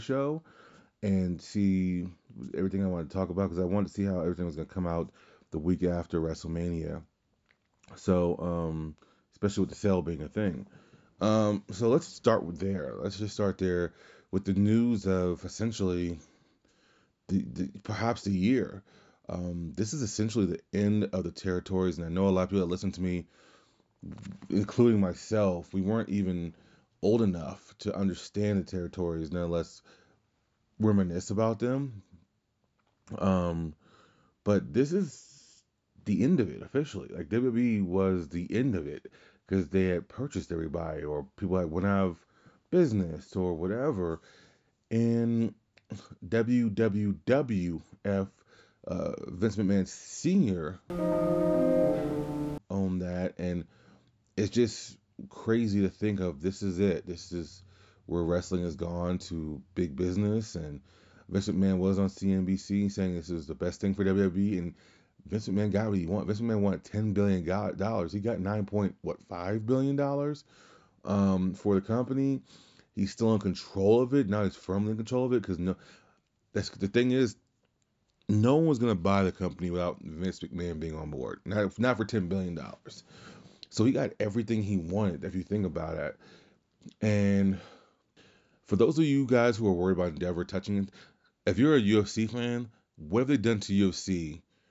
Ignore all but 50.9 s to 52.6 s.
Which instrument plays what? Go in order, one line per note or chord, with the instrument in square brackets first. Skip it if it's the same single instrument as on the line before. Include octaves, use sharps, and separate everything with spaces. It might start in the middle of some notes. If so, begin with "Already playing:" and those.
Already playing: [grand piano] F3
D#4
F3
F3
D#4
C4
D#4
D3
D3
D3